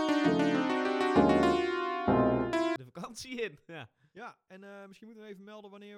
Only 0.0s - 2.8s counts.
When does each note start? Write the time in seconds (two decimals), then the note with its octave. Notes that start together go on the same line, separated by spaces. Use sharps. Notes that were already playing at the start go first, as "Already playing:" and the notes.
Already playing: D#4 F#4
0.09 D4
0.24 C#3 F3 A3 D#4
0.39 D4
0.54 C4
0.70 F#4
0.85 G4
1.01 F#4
1.15 D#2 D3 F3 G#3 C#4 F4
1.29 F#4
1.43 F4
2.07 C2 B2 G#3 C4
2.53 E4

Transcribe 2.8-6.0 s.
de vakantie in. Ja. Ja, en eh, misschien moeten we even melden wanneer